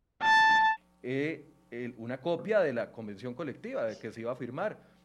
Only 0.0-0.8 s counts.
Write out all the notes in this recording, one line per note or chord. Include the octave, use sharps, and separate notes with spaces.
A5